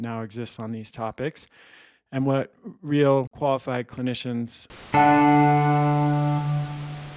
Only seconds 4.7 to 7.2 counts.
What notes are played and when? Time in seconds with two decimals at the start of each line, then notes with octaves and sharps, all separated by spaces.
4.94 D3 D4 F#5 A5